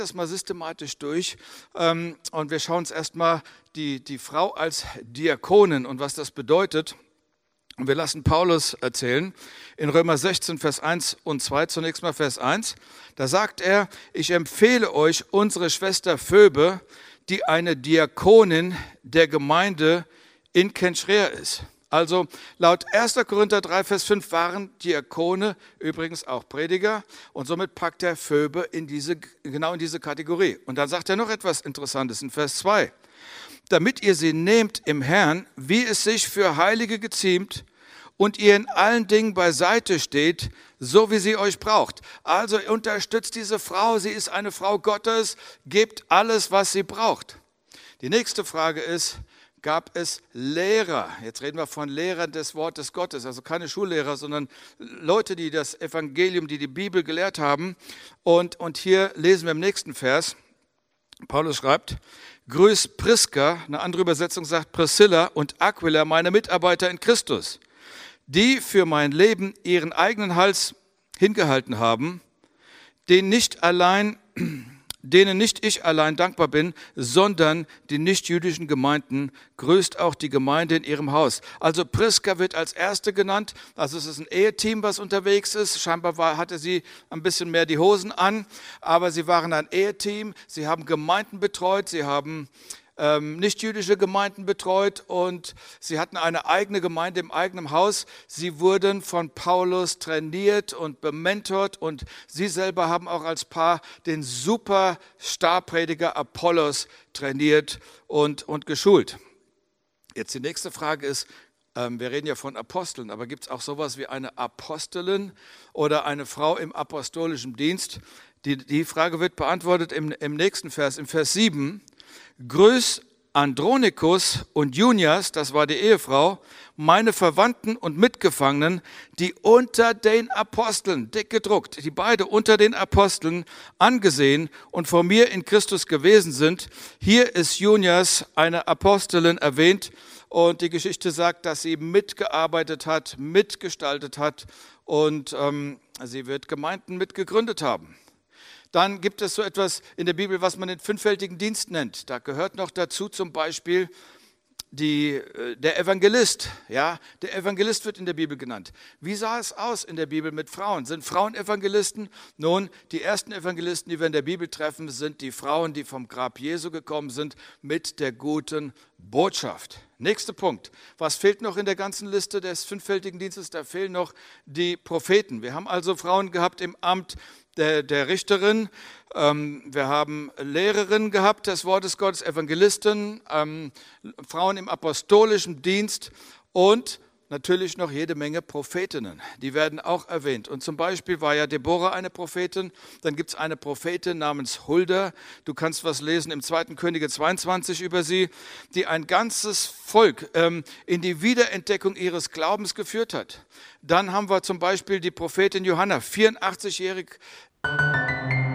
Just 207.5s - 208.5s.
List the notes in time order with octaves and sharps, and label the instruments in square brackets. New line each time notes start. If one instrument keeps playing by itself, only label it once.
[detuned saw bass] D3 [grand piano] F#6
[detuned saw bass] D3 [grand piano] F#6
[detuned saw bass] C3 [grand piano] A6
[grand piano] B6
C7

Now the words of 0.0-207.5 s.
das mal systematisch durch ähm, und wir schauen uns erstmal die, die Frau als Diakonin und was das bedeutet. Und wir lassen Paulus erzählen in Römer 16, Vers 1 und 2, zunächst mal Vers 1. Da sagt er, ich empfehle euch unsere Schwester Phoebe, die eine Diakonin der Gemeinde in Kenschrea ist. Also laut 1. Korinther 3, Vers 5 waren Diakone übrigens auch Prediger und somit packt er Phoebe in diese, genau in diese Kategorie. Und dann sagt er noch etwas Interessantes in Vers 2. Damit ihr sie nehmt im Herrn, wie es sich für Heilige geziemt, und ihr in allen Dingen beiseite steht, so wie sie euch braucht. Also unterstützt diese Frau, sie ist eine Frau Gottes, gebt alles, was sie braucht. Die nächste Frage ist, gab es Lehrer. Jetzt reden wir von Lehrern des Wortes Gottes, also keine Schullehrer, sondern Leute, die das Evangelium, die die Bibel gelehrt haben. Und, und hier lesen wir im nächsten Vers, Paulus schreibt, Grüß Priska, eine andere Übersetzung sagt Priscilla und Aquila, meine Mitarbeiter in Christus die für mein Leben ihren eigenen Hals hingehalten haben, den nicht allein, denen nicht ich allein dankbar bin, sondern die nichtjüdischen Gemeinden, grüßt auch die Gemeinde in ihrem Haus. Also Priska wird als erste genannt, also es ist ein Eheteam, was unterwegs ist. Scheinbar war, hatte sie ein bisschen mehr die Hosen an, aber sie waren ein Eheteam, sie haben Gemeinden betreut, sie haben ähm, nichtjüdische Gemeinden betreut und sie hatten eine eigene Gemeinde im eigenen Haus. Sie wurden von Paulus trainiert und bementort und sie selber haben auch als Paar den super Starprediger Apollos trainiert und, und geschult. Jetzt die nächste Frage ist, ähm, wir reden ja von Aposteln, aber gibt es auch sowas wie eine Apostelin oder eine Frau im apostolischen Dienst? Die, die Frage wird beantwortet im, im nächsten Vers, im Vers 7. Grüß Andronikus und Junias, das war die Ehefrau, meine Verwandten und Mitgefangenen, die unter den Aposteln, dick gedruckt, die beide unter den Aposteln angesehen und vor mir in Christus gewesen sind. Hier ist Junias, eine Apostelin, erwähnt und die Geschichte sagt, dass sie mitgearbeitet hat, mitgestaltet hat und ähm, sie wird Gemeinden mitgegründet haben. Dann gibt es so etwas in der Bibel, was man den fünffältigen Dienst nennt. Da gehört noch dazu zum Beispiel die, äh, der Evangelist. Ja, der Evangelist wird in der Bibel genannt. Wie sah es aus in der Bibel mit Frauen? Sind Frauen Evangelisten? Nun, die ersten Evangelisten, die wir in der Bibel treffen, sind die Frauen, die vom Grab Jesu gekommen sind mit der guten Botschaft. Nächster Punkt. Was fehlt noch in der ganzen Liste des fünffältigen Dienstes? Da fehlen noch die Propheten. Wir haben also Frauen gehabt im Amt der, der Richterin. Ähm, wir haben Lehrerinnen gehabt des Wortes Gottes, Evangelisten, ähm, Frauen im apostolischen Dienst und natürlich noch jede Menge Prophetinnen. Die werden auch erwähnt. Und zum Beispiel war ja Deborah eine Prophetin. Dann gibt es eine Prophetin namens Hulda. Du kannst was lesen im 2. Könige 22 über sie, die ein ganzes Volk ähm, in die Wiederentdeckung ihres Glaubens geführt hat. Dann haben wir zum Beispiel die Prophetin Johanna, 84-jährig